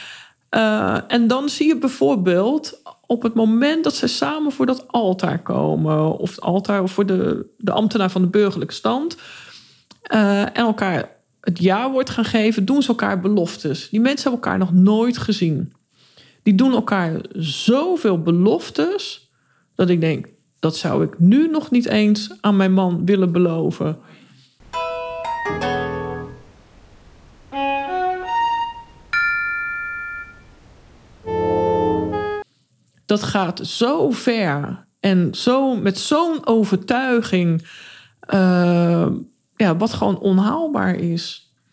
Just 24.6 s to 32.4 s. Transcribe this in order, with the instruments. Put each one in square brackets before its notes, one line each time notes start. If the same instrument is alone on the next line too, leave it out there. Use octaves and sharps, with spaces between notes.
[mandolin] B4 E5
A#5
[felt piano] E1 G#3 D6 [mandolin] G#4
[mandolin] B3 A4 C#5
[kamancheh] C#4
F#4
A#5
[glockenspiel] F6 A6 D7
[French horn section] F2 G#2 [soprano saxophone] A4
[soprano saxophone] G#4